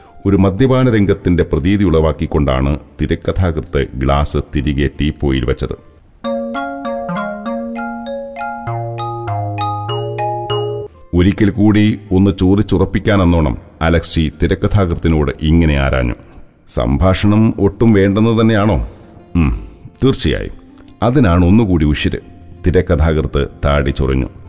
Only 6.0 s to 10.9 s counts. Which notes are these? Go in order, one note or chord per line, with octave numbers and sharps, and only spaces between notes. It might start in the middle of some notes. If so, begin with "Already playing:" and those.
A#3 C#5
C#4 F5 C#6 F6
A#3 C#5
F3
G#3 F5 C#6 F6
A#3 C#5
F5 G#5 F6
C#5
F5 G#5 F6
A#2 F5
G#5 D#6
G#2 F5
G#5 D#6
A#2 G#4
D#5 G#5
A#2 G#4